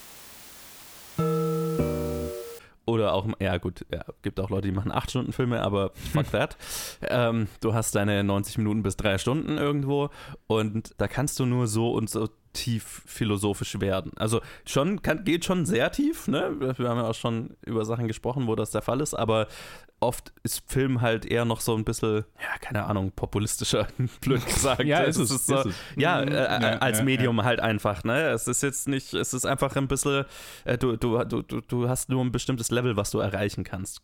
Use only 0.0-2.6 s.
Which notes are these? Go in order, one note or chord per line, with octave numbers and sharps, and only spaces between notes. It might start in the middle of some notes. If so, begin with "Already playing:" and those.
E3 A#4 D#5 E6
D#2 D#3 B3 F#4 D5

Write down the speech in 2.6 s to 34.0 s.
Oder auch, ja gut, ja, gibt auch Leute, die machen 8 Stunden Filme, aber fuck that. ähm, du hast deine 90 Minuten bis drei Stunden irgendwo und da kannst du nur so und so tief philosophisch werden. Also schon, kann, geht schon sehr tief, ne? Wir haben ja auch schon über Sachen gesprochen, wo das der Fall ist, aber oft ist Film halt eher noch so ein bisschen, ja, keine Ahnung, populistischer, blöd gesagt. Ja, ist es, so, ist es. Ja, Mhm. äh, Ja, als ja, Medium halt einfach, ne? Es ist jetzt nicht, es ist einfach ein bisschen, äh, du, du, du, du- du hast nur ein bestimmtes Level, was du erreichen kannst,